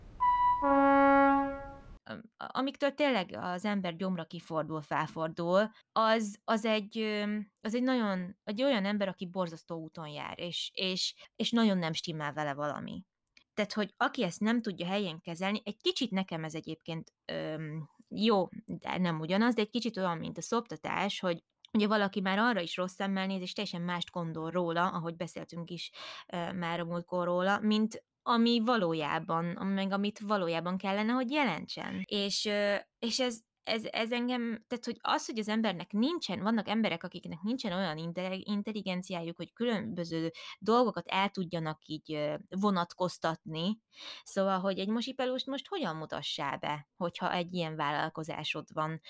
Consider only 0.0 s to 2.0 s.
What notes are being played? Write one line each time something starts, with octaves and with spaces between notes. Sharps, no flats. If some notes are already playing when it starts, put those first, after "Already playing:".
B5
C#4